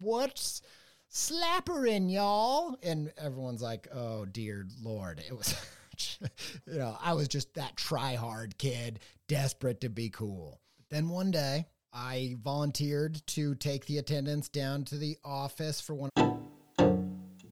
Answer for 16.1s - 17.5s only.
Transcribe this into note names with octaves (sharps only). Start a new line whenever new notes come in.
D3 G3 B3 E4 A4
F#2 D3 F3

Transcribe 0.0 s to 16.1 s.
What's slappering, y'all?" And everyone's like, "Oh dear lord!" It was, you know, I was just that try hard kid, desperate to be cool. Then one day, I volunteered to take the attendance down to the office for one